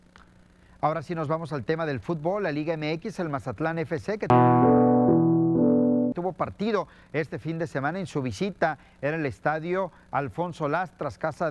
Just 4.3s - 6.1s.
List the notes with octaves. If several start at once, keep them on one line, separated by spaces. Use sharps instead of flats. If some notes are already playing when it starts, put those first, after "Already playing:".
Already playing: B2 E3
B3 D4 A4
E3
B3 D4 A4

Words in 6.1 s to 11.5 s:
tuvo partido este fin de semana en su visita en el estadio Alfonso Lastras, casa